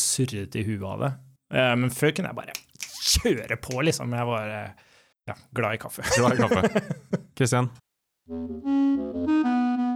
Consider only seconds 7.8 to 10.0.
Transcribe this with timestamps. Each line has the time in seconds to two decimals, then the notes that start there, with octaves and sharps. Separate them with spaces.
8.28 E2
8.48 D#2
8.63 C#4
8.97 D2
9.13 F2
9.27 D#4
9.44 B3
9.77 B3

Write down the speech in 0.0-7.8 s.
surrete i huet av det. Eh, Men før kunne jeg bare kjøre på, liksom. Jeg var eh, ja, glad i kaffe. Glad i kaffe. Kristian,